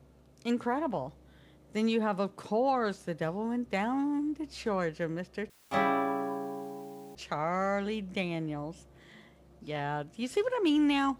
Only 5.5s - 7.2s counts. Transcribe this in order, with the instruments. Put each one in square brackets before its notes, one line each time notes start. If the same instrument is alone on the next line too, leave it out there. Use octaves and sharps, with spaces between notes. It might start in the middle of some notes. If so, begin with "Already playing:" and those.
[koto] C#3 G3 E4